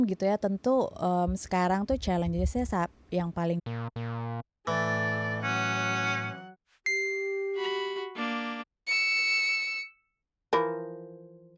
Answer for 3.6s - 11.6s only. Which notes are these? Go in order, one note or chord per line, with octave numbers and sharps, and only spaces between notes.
A#2
A#2
A2 E3 A4 D5
F#3 C#4 F#5
G4 C7
F#4 B5
A#3 D4
E6 C#7
E3 F3 A#4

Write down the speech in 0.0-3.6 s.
gitu ya, tentu em, sekarang tuh challengesnya sa- yang paling